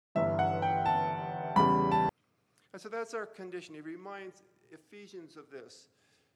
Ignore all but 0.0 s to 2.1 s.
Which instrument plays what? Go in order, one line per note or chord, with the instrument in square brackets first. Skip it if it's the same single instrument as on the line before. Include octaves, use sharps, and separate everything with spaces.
[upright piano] G1 G2 E3 G3 E5
F#5
G5
A5
E2 C#3 G3 B5
A5